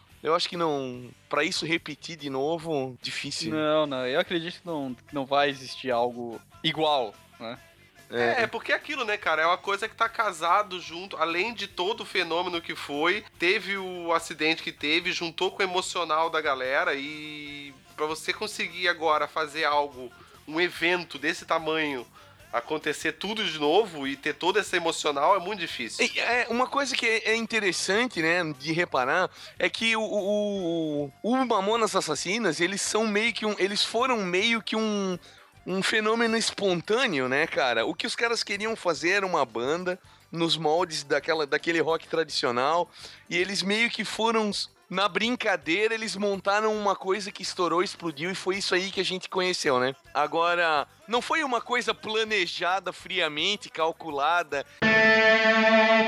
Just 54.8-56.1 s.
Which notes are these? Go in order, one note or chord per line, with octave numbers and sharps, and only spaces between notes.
A3